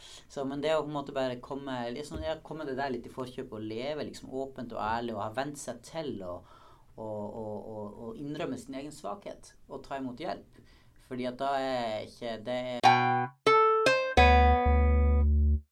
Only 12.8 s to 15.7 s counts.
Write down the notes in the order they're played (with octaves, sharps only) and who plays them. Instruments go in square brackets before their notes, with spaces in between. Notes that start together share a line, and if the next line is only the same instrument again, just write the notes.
[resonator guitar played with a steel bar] B2 G5
A4
C5
[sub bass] D2 [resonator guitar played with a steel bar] B3 C#5
[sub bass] D2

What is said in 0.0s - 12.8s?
Så, men det å på en måte bare komme, liksom, komme det der litt i forkjøpet og leve liksom åpent og ærlig og ha vent seg til og og, og, og, innrømme sin egen svakhet og ta imot hjelp. Fordi at da er ikke det,